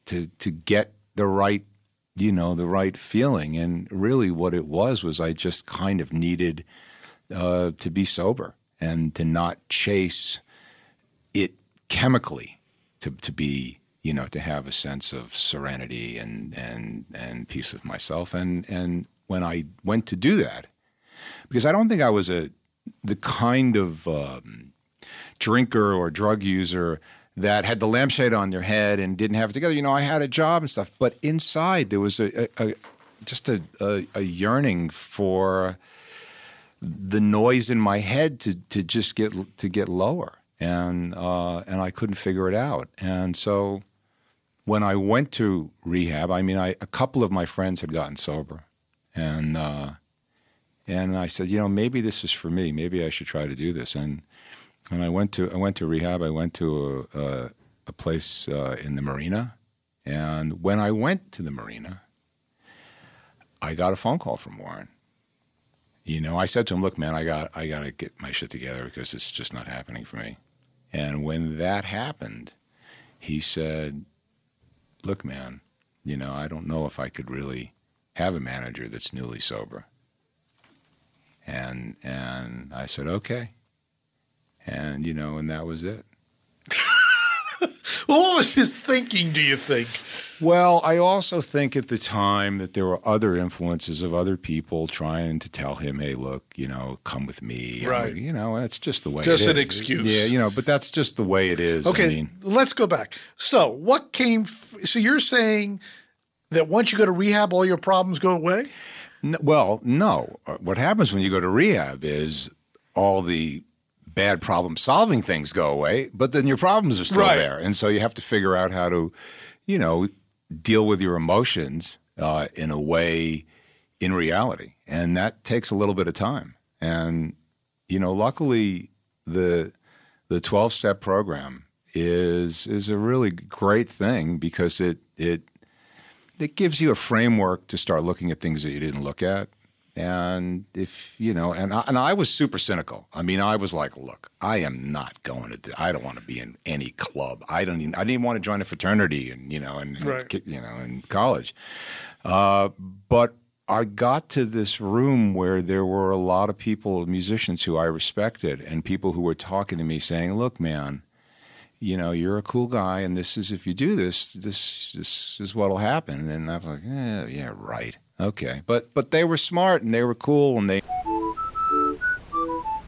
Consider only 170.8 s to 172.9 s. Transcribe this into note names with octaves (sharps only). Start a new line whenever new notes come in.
F#5
E4 A4 A5
B5
E6
E6
D4 F#4 A4
F#6
E4 B4 D6
B5
A5